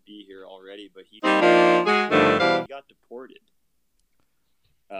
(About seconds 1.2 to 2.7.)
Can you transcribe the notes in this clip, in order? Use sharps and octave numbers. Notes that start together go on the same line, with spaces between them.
G3 A#3 C4 D#4
F3 A#3 D4 D#4 F4
G#3 F#4 G#4
G2 D3 D#3 F3 A3
B2 E3 G3 C5 F5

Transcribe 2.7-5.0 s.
got deported. Um,